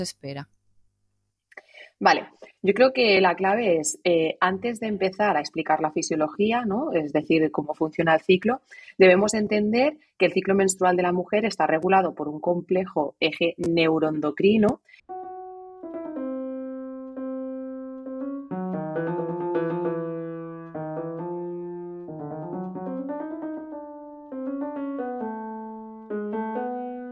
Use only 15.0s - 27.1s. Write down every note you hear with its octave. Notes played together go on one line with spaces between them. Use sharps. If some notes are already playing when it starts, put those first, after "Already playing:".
F#4
F#4
E4
E4
D#4
C4
C4
C4
C#4
F#3
D#3
E3
F3
E3
F3
F3
E3
F3
E3
D#3
E3
F3
D#3
D3
D#3
F3
F#3
F#3
C4
C#4
D4
D#4
E4
D#4
D#4
D4
C4
C#4
D4
C#4
B3
A3
G#3
A3
B3